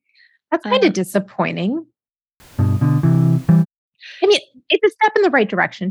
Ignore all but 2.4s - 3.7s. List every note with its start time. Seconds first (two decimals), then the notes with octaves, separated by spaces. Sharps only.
2.59 G2 B2
2.81 B2 D3
3.03 C3 E3
3.49 E3 G3